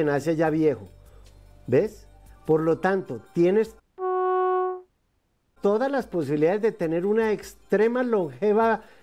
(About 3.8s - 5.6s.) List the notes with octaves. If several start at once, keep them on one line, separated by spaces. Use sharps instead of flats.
F#4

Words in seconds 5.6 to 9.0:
todas las posibilidades de tener una extrema longeva